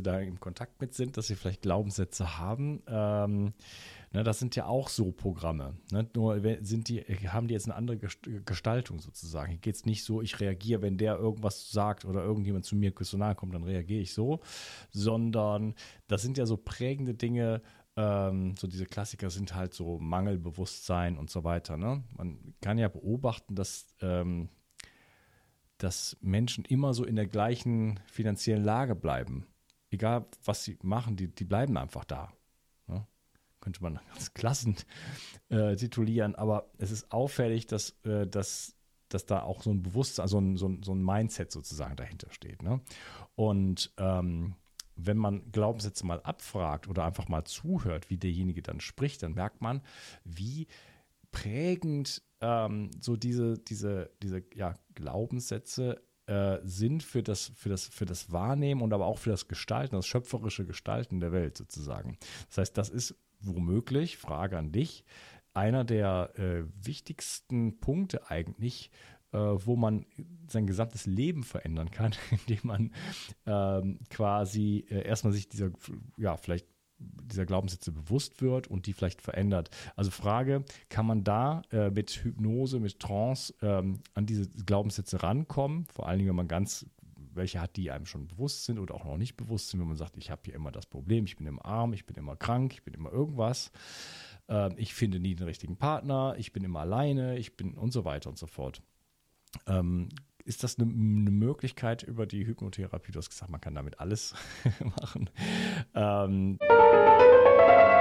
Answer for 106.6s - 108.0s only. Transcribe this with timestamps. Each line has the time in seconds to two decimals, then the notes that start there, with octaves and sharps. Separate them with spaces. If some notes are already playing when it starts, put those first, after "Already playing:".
Already playing: D5
106.70 A#4
106.79 A4
106.93 G#4
107.06 A4
107.19 B4
107.32 C5
107.45 C#5
107.59 E5
107.68 F5
107.78 E5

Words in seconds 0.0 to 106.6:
da im Kontakt mit sind, dass sie vielleicht Glaubenssätze haben. Ähm, ne, das sind ja auch so Programme. Ne? Nur sind die, haben die jetzt eine andere Gestaltung sozusagen. Hier geht es nicht so, ich reagiere, wenn der irgendwas sagt oder irgendjemand zu mir so nahe kommt, dann reagiere ich so, sondern das sind ja so prägende Dinge, ähm, so diese Klassiker sind halt so Mangelbewusstsein und so weiter. Ne? Man kann ja beobachten, dass ähm, dass Menschen immer so in der gleichen finanziellen Lage bleiben. Egal, was sie machen, die, die bleiben einfach da. Ne? Könnte man ganz Klassen äh, titulieren, aber es ist auffällig, dass, äh, dass, dass da auch so ein Bewusstsein, so ein, so ein, so ein Mindset sozusagen dahinter steht. Ne? Und ähm, wenn man Glaubenssätze mal abfragt oder einfach mal zuhört, wie derjenige dann spricht, dann merkt man, wie prägend ähm, so diese, diese, diese ja, Glaubenssätze äh, sind für das, für, das, für das Wahrnehmen und aber auch für das Gestalten, das schöpferische Gestalten der Welt sozusagen. Das heißt, das ist womöglich, Frage an dich, einer der äh, wichtigsten Punkte eigentlich, äh, wo man sein gesamtes Leben verändern kann, indem man ähm, quasi äh, erstmal sich dieser, ja, vielleicht dieser Glaubenssätze bewusst wird und die vielleicht verändert. Also Frage, kann man da äh, mit Hypnose, mit Trance ähm, an diese Glaubenssätze rankommen? Vor allen Dingen, wenn man ganz welche hat, die einem schon bewusst sind oder auch noch nicht bewusst sind, wenn man sagt, ich habe hier immer das Problem, ich bin immer arm, ich bin immer krank, ich bin immer irgendwas, äh, ich finde nie den richtigen Partner, ich bin immer alleine, ich bin und so weiter und so fort. Ähm, ist das eine, eine, Möglichkeit über die Hypnotherapie? Du hast gesagt, man kann damit alles machen, ähm,